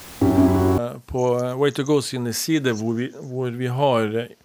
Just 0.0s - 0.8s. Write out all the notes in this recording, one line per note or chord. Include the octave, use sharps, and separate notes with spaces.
F#2 G4
F#2 E4
F#4